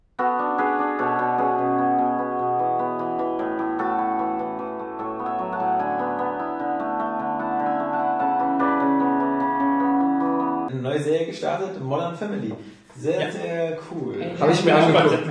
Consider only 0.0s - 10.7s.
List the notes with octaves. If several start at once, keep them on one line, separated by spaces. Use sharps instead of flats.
B3 F#4 A4
D4
D4 G#4 B4
D4
B2 A4 C#5
B2
C#4 G#4 B4
B2
B3
B2
B3
B2
E3
B3
E3
E3
A2
A2
A2 F#4 A4
E4
E3
E3
E3
A3
A2 A4 C#5
B3
C#5 E5
F#3
F#5 A5
A2
D3 G#5 B5
B3
B3
E4
D3
A3
A3
D3
E4 F#5 A5
D3
E5 G#5
A3
F#5 A5
E4
C#3 F#5 A5
E3
C#3 B4 D5
C#3
B3
E3
C#3
C#3
B3
E3
E3
B3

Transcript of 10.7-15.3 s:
eine neue Serie gestartet, Modern Family. Sehr, Ja. sehr cool. Ey, Hab ich mir angeguckt.